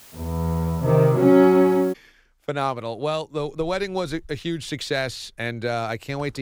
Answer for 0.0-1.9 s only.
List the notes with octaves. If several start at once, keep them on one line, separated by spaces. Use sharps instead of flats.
E2
C3 D#3
F#3 C#4